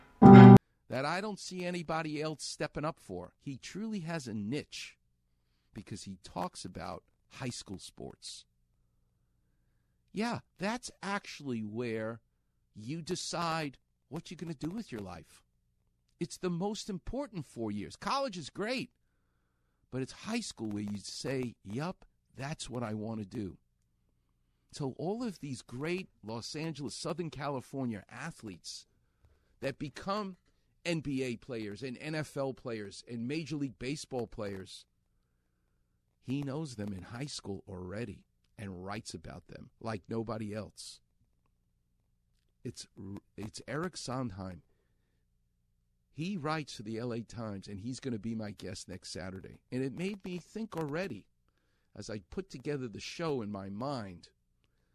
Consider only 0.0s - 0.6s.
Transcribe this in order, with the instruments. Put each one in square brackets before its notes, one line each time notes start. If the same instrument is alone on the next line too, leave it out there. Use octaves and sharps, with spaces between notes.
[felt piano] B2 G3 B3